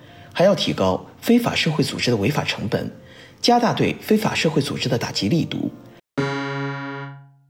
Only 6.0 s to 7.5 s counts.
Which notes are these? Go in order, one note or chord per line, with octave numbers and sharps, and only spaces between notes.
C#3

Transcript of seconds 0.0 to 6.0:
还要提高非法社会组织的违法成本，加大对非法社会组织的打击力度，